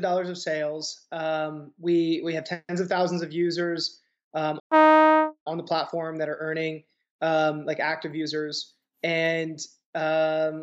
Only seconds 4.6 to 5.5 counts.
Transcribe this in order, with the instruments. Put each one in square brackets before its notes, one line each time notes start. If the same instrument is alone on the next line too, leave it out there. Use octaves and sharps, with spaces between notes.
[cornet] D#4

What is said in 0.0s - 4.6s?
of dollars of sales. Um, we we have tens of thousands of users um,